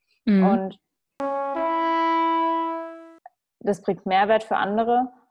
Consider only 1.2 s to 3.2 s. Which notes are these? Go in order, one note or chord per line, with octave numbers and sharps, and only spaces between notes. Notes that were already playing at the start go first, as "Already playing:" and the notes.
Already playing: C#4
E4